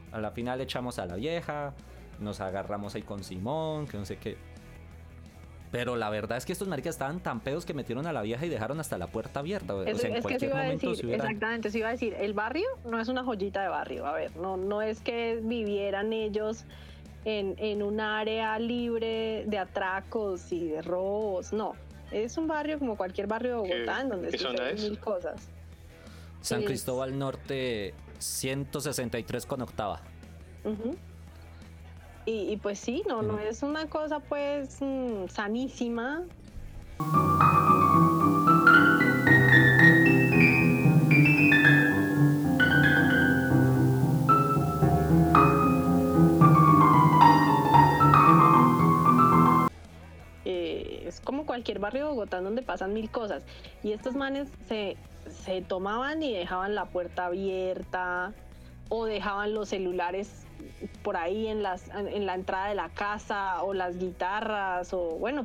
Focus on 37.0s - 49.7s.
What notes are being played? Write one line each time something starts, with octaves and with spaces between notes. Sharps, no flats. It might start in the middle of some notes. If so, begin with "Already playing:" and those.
Already playing: D#3 C#6
F#2 D6
D#3 D#6
D6
F#2 D6
C#6
E3 C#6
G2 D6
E3 E6
F6
G2 F#6
C3 B6
C2 A#6
A#6
C2 A6
E3 A#6
C3 E7
E2 D#7
D7
D#7
E2
D#3
D3 D7
E7
G2 D#7
A6
D3 G#6
G2
D3
F2
F#6
D3 G6
G#6
F2 G6
F#6
C3
C2
C2
D#3
C#3 E6
D#2
D#2
E3
C#3 D#6
F2
F2
E3
D#3 D6
C#6
G2 C#6
C6
D#3 B5
B5
G2 A#5
C#3 A5
A5
D2 A#5
D2 E6
D#6
C#6
E3 D6
C6
B2 C6
E2 C#6
B2 D6
E6
E2 C6
C6